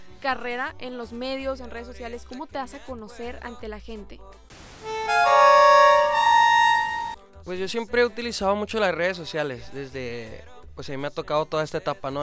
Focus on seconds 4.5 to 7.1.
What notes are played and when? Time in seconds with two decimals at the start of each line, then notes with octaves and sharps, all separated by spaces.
4.82 A4
5.08 F5 G#5
5.25 C#5 D5 A#5
6.14 A5 A#5